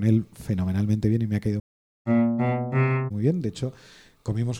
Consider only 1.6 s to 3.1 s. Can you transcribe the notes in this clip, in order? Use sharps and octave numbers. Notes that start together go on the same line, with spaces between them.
A#2
B2
C3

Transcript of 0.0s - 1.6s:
él fenomenalmente bien y me ha caído